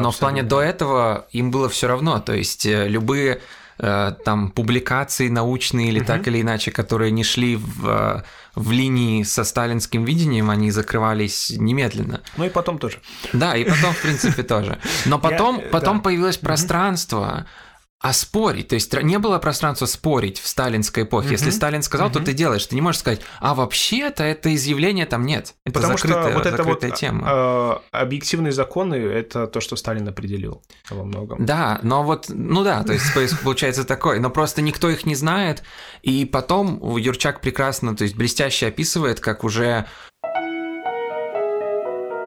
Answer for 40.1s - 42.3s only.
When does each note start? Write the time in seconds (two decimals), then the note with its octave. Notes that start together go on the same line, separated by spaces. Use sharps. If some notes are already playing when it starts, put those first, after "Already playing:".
40.24 E5
40.35 E4 F#5
40.86 A#4 F#5
41.10 D#5
41.35 G#4 E5
41.61 D#5
41.85 F#4 B4
42.10 A#4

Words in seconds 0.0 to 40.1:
но в плане до этого им было все равно, то есть э, любые там публикации научные или угу. так или иначе, которые не шли в в линии со сталинским видением они закрывались немедленно. Ну и потом тоже. Да, и потом, в принципе, тоже. Но потом, Я, потом да. появилось пространство, а спорить, то есть не было пространства спорить в сталинской эпохе. Угу. Если Сталин сказал, угу. то ты делаешь. Ты не можешь сказать, а вообще-то это изъявление там нет. Это Потому закрытая, что вот это вот тема. Э, объективные законы– это то, что Сталин определил во многом. Да, но вот, ну да, то есть получается такое, но просто никто их не знает. И потом Юрчак прекрасно, то есть блестяще описывает, как уже